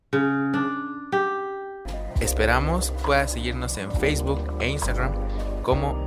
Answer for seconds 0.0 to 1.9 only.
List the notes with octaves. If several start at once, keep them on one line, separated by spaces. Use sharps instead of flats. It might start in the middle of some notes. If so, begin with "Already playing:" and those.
C#3
D4
G4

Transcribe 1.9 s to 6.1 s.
Esperamos puedas seguirnos en Facebook e Instagram como